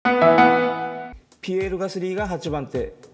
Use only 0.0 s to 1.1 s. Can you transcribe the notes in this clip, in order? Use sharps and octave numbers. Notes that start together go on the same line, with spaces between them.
B3 F#5
E3 E5
B3 F#5